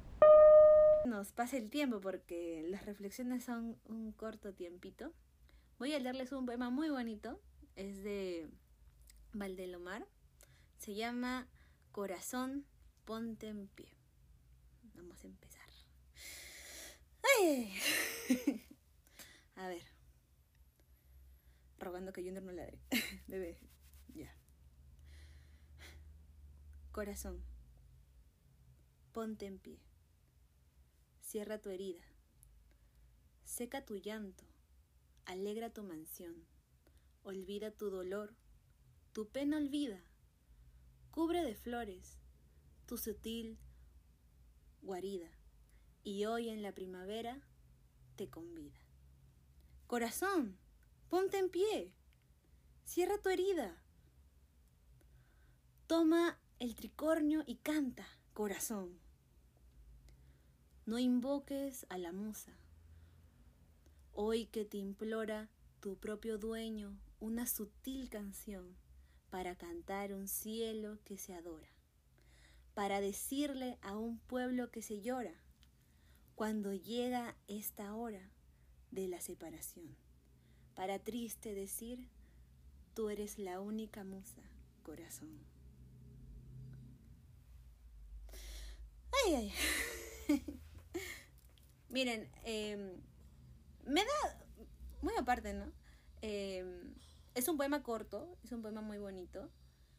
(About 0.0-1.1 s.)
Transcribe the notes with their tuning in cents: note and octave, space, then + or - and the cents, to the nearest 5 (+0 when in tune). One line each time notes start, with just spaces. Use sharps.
D#5 -30